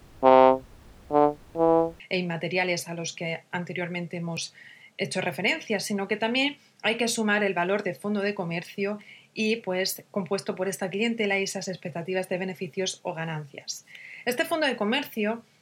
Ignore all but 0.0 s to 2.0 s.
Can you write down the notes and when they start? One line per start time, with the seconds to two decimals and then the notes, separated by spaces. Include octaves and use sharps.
0.23 C3
1.12 D3
1.57 E3